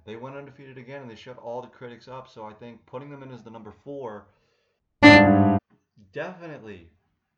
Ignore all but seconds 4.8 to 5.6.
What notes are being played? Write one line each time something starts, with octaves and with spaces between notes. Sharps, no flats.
G#2 D4
G2
G2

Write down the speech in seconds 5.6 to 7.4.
definitely